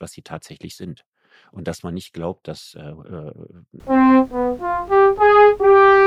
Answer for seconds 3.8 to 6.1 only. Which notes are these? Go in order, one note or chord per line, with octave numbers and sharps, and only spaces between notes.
C4
B3
F4
G4
G#4
G4